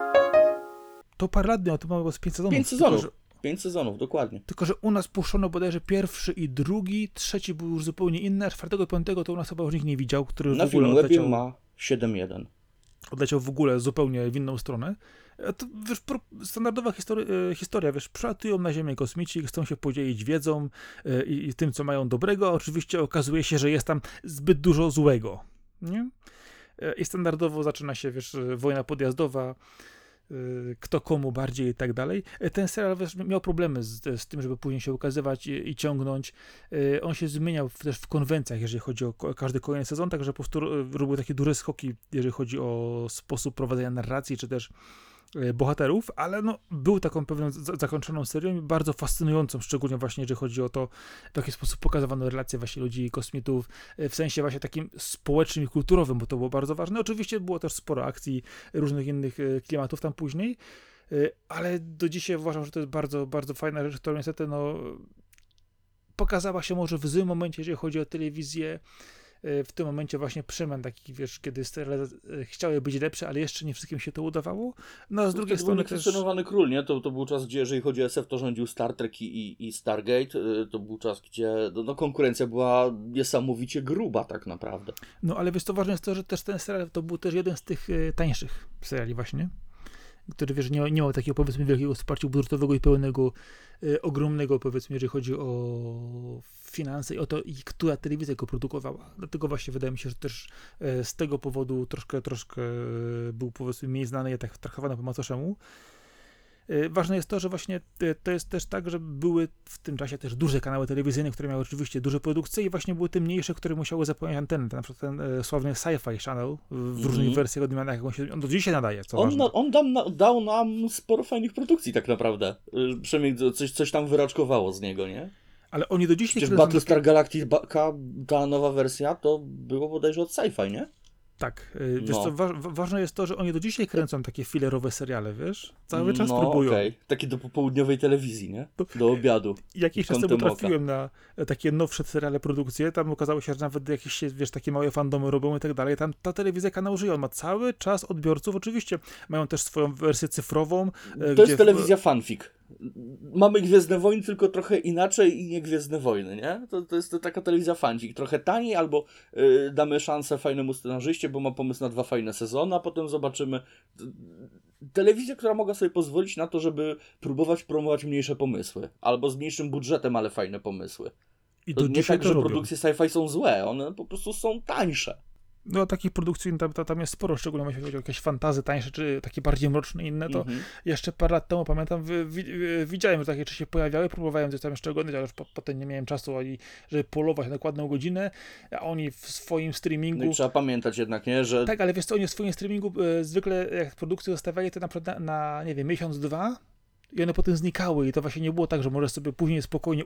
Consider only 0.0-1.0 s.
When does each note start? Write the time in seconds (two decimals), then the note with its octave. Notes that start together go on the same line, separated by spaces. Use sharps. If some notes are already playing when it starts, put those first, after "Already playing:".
Already playing: C#4 F4 G#4
0.15 C#5
0.33 D#5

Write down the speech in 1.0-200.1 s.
To parę lat miał, to mało z 5 sezonów. Pięć Tylko, sezonów. że, Pięć sezonów, dokładnie. tylko, że u nas puszczono bodajże pierwszy i drugi, trzeci był już zupełnie inny, a czwartego, piątego to u nas chyba już nikt nie widział, który Na w ogóle odleciał, ma 7-1. Odleciał w ogóle zupełnie w inną stronę. E, To, wiesz, standardowa histori- e, historia, wiesz, przylatują na Ziemię kosmici, chcą się podzielić wiedzą e, i, i tym, co mają dobrego, oczywiście okazuje się, że jest tam zbyt dużo złego, nie? I standardowo zaczyna się, wiesz, wojna podjazdowa, kto komu bardziej i tak dalej. E, Ten serial miał problemy z, z tym, żeby później się ukazywać i, i ciągnąć. E, On się zmieniał też w konwencjach, jeżeli chodzi o każdy kolejny sezon, także po prostu e, robił takie duże skoki, jeżeli chodzi o sposób prowadzenia narracji, czy też bohaterów, ale no, był taką pewną zakończoną serią i bardzo fascynującą, szczególnie właśnie jeżeli chodzi o to, w jaki sposób pokazywano relacje właśnie ludzi i kosmitów, e, w sensie właśnie takim społecznym i kulturowym, bo to było bardzo ważne. Oczywiście było też sporo akcji, różnych innych e, klimatów tam później, e, ale do dzisiaj uważam, że to jest bardzo, bardzo fajna rzecz, która niestety no, pokazała się może w złym momencie, jeżeli chodzi o telewizję, e, w tym momencie właśnie przemian takich, wiesz, kiedy seriale e, chciały być lepsze, ale jeszcze nie wszystkim się to udawało. No a z drugiej to był strony też... niekwestionowany król, nie? To, to był czas, gdzie jeżeli chodzi o SF, to rządził Star Trek i, i, i Stargate. Y, To był czas, gdzie no, no, konkurencja była niesamowicie gruba tak naprawdę. No ale wiesz, to ważne jest to, że też ten serial to był też jeden z tych tańszych seriali właśnie, który wiesz, nie, nie miał takiego powiedzmy wielkiego wsparcia budżetowego i pełnego, e, ogromnego powiedzmy, jeżeli chodzi o finanse i o to, i która telewizja go produkowała. Dlatego właśnie wydaje mi się, że też e, z tego powodu troszkę, troszkę e, był powiedzmy mniej znany i tak traktowany po macoszemu. Ważne jest to, że właśnie e, to jest też tak, że były w tym czasie też duże kanały telewizyjne, które miały oczywiście duże produkcje i właśnie były te mniejsze, które musiały zapełniać anteny. Na przykład ten e, sławny Sci-Fi Channel w Mhm. różnych wersjach odmianach, jak on się on do dzisiaj nadaje, co On, na, on dam, na, dał nam sporo fajnych produkcji tak naprawdę. Y, Przynajmniej coś, coś tam wyraczkowało z niego, nie? Ale oni do dzisiaj... Przecież Battlestar Galactica, ta nowa wersja, to było bodajże od sci-fi, nie? Tak, e, wiesz No. co, wa wa- ważne jest to, że oni do dzisiaj kręcą takie filerowe seriale, wiesz? Cały czas no, próbują. okej. Takie do popołudniowej telewizji, nie? Do obiadu. Jakiś czas temu oka. trafiłem na e, takie nowsze seriale, produkcje, tam okazało się, że nawet jakieś, wiesz, takie małe fandomy robią i tak dalej, tam ta telewizja kanał żyje, on ma cały czas odbiorców, oczywiście mają też swoją wersję cyfrową. e, To jest w- telewizja fanfic. Mamy Gwiezdne Wojny, tylko trochę inaczej i nie Gwiezdne Wojny, nie? To, to jest to taka telewizja fanfic. Trochę taniej, albo y, damy szansę fajnemu scenarzyście, bo ma pomysł na dwa fajne sezony, a potem zobaczymy. Telewizja, która mogła sobie pozwolić na to, żeby próbować promować mniejsze pomysły. Albo z mniejszym budżetem, ale fajne pomysły. I To nie tak, że produkcje sci-fi są złe, one po prostu są tańsze. No takich produkcji tam, tam jest sporo, szczególnie jeśli chodzi o jakieś fantazy tańsze, czy takie bardziej mroczne inne, to Mhm. jeszcze parę lat temu pamiętam, wi- wi- widziałem, że takie rzeczy się pojawiały, próbowałem coś tam jeszcze oglądać, ale już po, potem nie miałem czasu, ani, żeby polować na dokładną godzinę, a oni w swoim streamingu... No trzeba pamiętać jednak, nie, że Tak, ale wiesz co, oni w swoim streamingu e, zwykle jak produkcję zostawiali to na, przykład na, na, nie wiem, miesiąc, dwa i one potem znikały i to właśnie nie było tak, że możesz sobie później spokojnie